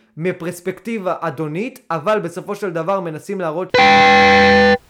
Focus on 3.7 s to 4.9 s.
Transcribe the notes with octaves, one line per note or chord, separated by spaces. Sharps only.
B4 G5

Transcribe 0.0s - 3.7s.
מפרספקטיבה אדונית, אבל בסופו של דבר מנסים להראות